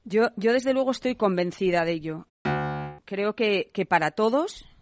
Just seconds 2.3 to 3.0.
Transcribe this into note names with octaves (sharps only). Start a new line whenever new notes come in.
D2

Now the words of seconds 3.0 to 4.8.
Creo que, que para todos,